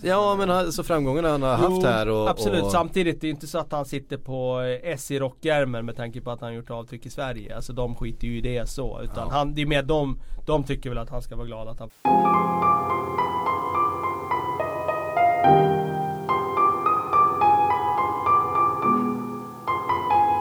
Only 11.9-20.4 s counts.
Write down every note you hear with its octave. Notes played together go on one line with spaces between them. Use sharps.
C3 F3 G#3 G#5
D6
C6
D6
C6
B5
C6
D6
C6
B5
D#5
D#5
F5
C3 D#3 G3 G5
C6
D6
D#6
D6
G#5
B5
C6
D6
D6
B2 G#3 D6
C6
B5
G#5